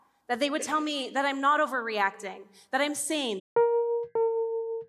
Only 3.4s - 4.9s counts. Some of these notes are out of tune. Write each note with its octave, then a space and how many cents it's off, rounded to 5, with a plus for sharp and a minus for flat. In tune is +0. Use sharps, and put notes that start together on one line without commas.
A#4 +10
A#4 -45